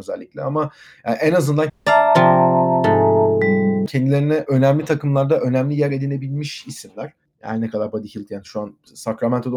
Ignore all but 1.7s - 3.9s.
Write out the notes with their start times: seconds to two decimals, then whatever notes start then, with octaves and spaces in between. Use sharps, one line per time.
1.87 D5 E5 F5 A5 A#5
2.15 C3 F3 C4
2.84 G#2 A3
3.42 G3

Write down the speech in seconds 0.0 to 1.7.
özellikle ama yani en azından